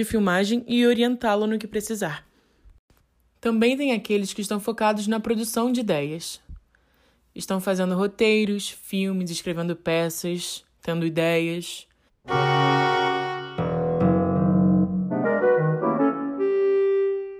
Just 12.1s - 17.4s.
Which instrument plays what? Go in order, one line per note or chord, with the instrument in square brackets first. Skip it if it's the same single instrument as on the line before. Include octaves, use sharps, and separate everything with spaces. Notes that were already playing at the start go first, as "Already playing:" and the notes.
[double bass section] C#3 [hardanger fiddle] F#4 [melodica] G4 A#4 C#6
[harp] E1
F#1
D#3
[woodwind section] G#2 C3 A3 B3 D4
G#3 A#4 D5
F#4 B4
D#3
F#3 A3 A#3 C#4 E4 G4
C#4 A4
[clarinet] G4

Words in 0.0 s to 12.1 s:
filmagem e orientá-lo no que precisar. Também tem aqueles que estão focados na produção de ideias. Estão fazendo roteiros, filmes, escrevendo peças, tendo ideias